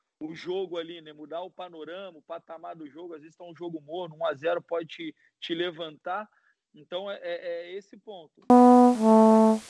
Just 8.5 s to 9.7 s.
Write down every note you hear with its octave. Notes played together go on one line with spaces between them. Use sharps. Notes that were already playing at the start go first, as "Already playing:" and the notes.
Already playing: B3
A3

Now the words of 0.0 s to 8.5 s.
o jogo ali, né? Mudar o panorama, o patamar do jogo. Às vezes está um jogo morno, 1 a 0 pode te, te levantar. Então é, é, é esse ponto.